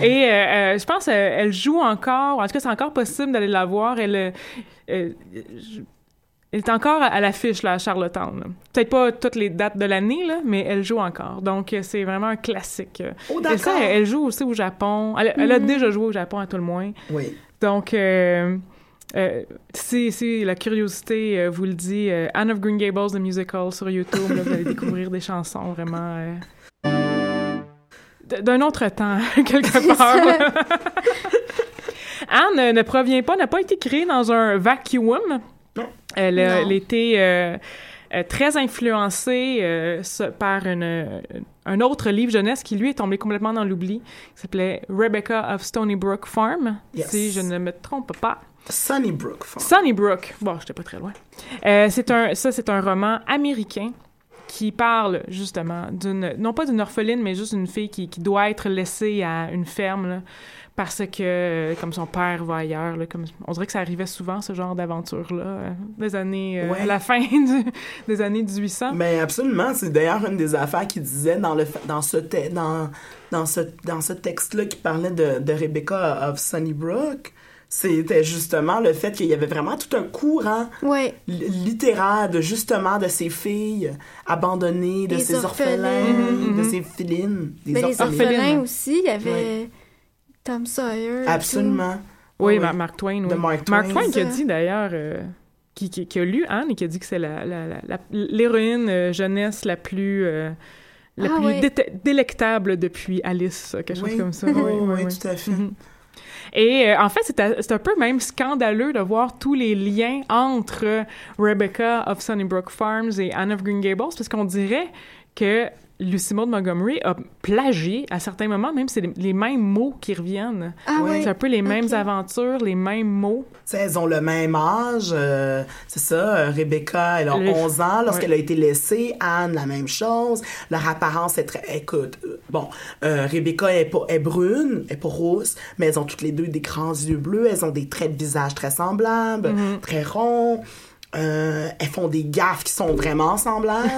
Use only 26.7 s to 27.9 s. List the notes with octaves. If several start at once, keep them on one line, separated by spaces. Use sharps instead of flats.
G2 D3 B3 D#4 D5 F#5